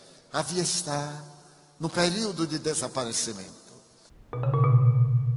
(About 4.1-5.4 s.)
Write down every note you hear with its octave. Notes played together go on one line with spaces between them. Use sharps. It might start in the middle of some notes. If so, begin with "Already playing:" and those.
B2
C#3
A#2
B2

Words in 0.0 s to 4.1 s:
havia está no período de desaparecimento.